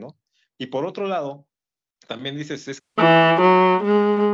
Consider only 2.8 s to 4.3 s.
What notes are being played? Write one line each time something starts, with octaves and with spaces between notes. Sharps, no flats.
E3
F#3
G#3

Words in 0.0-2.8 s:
¿no? Y por otro lado, también dices, es